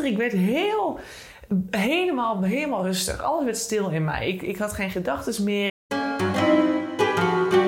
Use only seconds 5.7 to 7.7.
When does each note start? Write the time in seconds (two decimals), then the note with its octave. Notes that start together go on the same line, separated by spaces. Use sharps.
5.91 A#3 C#4
6.19 G2 F#3
6.34 C4 D#4 E4
6.99 G4 G#4 B4
7.17 F3 F#4
7.51 G3 F#4 G4